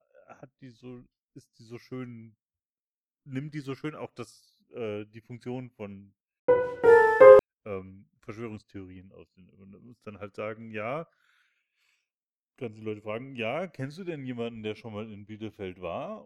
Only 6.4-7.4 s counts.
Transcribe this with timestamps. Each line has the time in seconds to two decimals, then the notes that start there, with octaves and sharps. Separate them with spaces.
6.48 B4
6.84 A4 A#4
7.20 G#4 C5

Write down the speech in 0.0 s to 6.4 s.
hat die so, ist die so schön, nimmt die so schön auch das, äh, die Funktion von